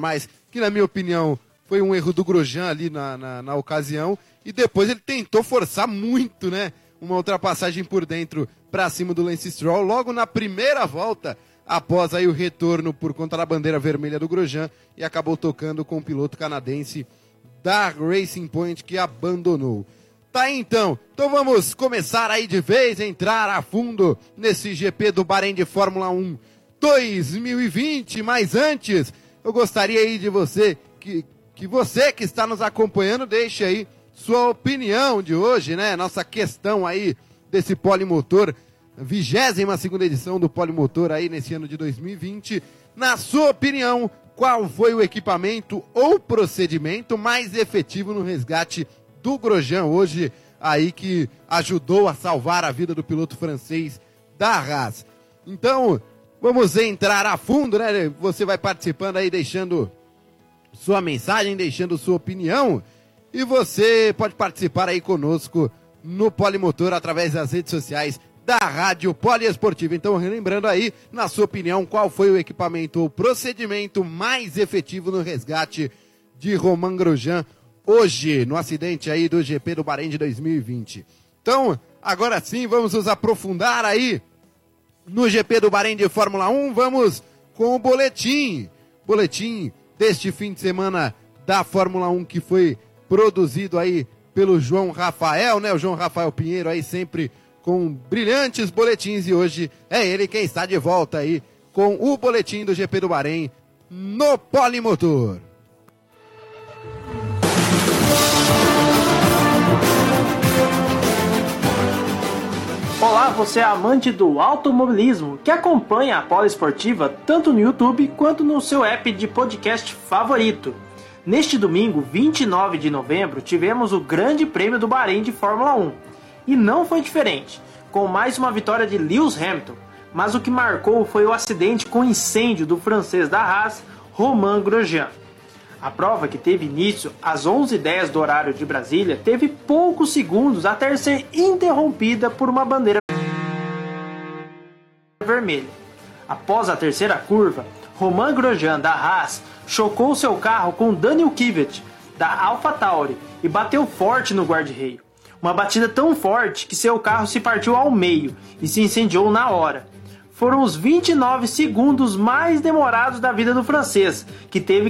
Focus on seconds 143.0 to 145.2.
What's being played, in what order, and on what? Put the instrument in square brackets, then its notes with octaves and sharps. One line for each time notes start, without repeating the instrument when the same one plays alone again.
[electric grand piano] D#3 F3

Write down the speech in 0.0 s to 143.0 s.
mais, que na minha opinião foi um erro do Grosjean ali na, na, na ocasião. E depois ele tentou forçar muito, né? Uma ultrapassagem por dentro para cima do Lance Stroll, logo na primeira volta, após aí o retorno por conta da bandeira vermelha do Grosjean, e acabou tocando com o piloto canadense da Racing Point que abandonou. Tá aí, então, então vamos começar aí de vez, entrar a fundo nesse GP do Bahrein de Fórmula 1 2020, mas antes, eu gostaria aí de você que, que você que está nos acompanhando deixe aí sua opinião de hoje, né? Nossa questão aí desse polimotor, 22 segunda edição do polimotor aí nesse ano de 2020. Na sua opinião, qual foi o equipamento ou procedimento mais efetivo no resgate do Grosjean hoje aí que ajudou a salvar a vida do piloto francês da Haas? Então, vamos entrar a fundo, né? Você vai participando aí, deixando sua mensagem, deixando sua opinião. E você pode participar aí conosco no Polimotor através das redes sociais da Rádio Poliesportiva. Então, relembrando aí, na sua opinião, qual foi o equipamento ou procedimento mais efetivo no resgate de Romain Grosjean hoje, no acidente aí do GP do Bahrein de 2020. Então, agora sim, vamos nos aprofundar aí no GP do Bahrein de Fórmula 1. Vamos com o boletim. Boletim deste fim de semana da Fórmula 1 que foi produzido aí pelo João Rafael, né? O João Rafael Pinheiro aí sempre com brilhantes boletins e hoje é ele quem está de volta aí com o boletim do GP do Bahrein no Polimotor. Você é amante do automobilismo que acompanha a Polo Esportiva tanto no YouTube quanto no seu app de podcast favorito. Neste domingo, 29 de novembro, tivemos o Grande Prêmio do Bahrein de Fórmula 1. E não foi diferente, com mais uma vitória de Lewis Hamilton. Mas o que marcou foi o acidente com incêndio do francês da Haas, Romain Grosjean. A prova, que teve início às 11h10 do horário de Brasília, teve poucos segundos até ser interrompida por uma bandeira